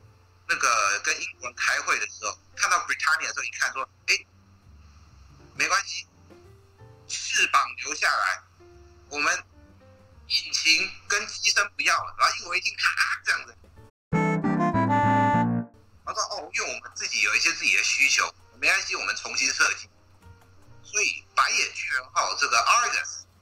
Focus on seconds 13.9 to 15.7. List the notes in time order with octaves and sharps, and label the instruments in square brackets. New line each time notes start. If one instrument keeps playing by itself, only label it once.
[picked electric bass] E3 G3 A#3 D4 [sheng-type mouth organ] A4
[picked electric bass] E3 G3 A#3 D4 [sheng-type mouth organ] G4
[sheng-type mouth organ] F4
[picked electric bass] A2 G3 C4 [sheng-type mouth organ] E4
[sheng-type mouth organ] D4
[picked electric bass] A2 G3 C4
A#2 F3 A#3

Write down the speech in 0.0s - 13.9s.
那个跟英国人开会的时候，看到 Britannia 的时候，一看说：“哎，没关系，翅膀留下来，我们引擎跟机身不要了。”然后英国一听，咔，这样子。